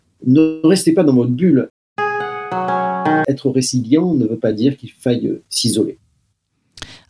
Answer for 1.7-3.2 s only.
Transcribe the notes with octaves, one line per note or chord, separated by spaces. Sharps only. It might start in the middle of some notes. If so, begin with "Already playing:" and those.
G#4
F#5
F#3
C#4
D#3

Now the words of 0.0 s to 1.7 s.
ne restez pas dans votre bulle.